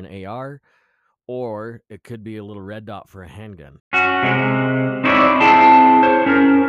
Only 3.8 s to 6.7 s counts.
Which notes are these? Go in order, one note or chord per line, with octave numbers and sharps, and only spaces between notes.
C#4 F#4
C3 G#3
C4 D#4 E4 C#5 D5
C4 E4 G#4 C5 A5 C6
C5 C#5
C#4 A#4